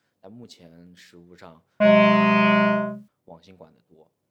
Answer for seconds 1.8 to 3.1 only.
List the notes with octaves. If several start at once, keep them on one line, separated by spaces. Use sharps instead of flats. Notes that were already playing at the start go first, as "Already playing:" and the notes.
C3 F#3 G#3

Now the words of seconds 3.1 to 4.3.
网信管的多，